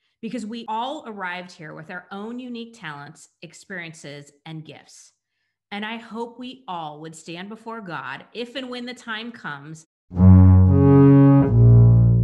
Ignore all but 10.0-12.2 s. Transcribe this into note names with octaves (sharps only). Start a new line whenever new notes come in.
F#2
C#3
A#1